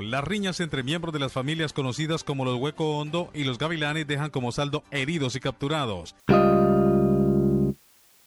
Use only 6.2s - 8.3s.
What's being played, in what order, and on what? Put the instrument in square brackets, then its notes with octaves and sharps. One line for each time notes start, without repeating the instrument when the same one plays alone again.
[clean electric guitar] C#2 G3 F4 D#5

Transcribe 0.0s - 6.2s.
Las riñas entre miembros de las familias conocidas como los Hueco Hondo y los Gavilanes dejan como saldo heridos y capturados.